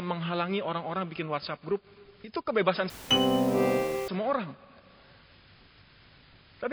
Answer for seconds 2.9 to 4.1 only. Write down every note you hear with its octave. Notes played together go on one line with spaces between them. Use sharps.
C3 G3 B3 C4 F#7
D#2 G4 C5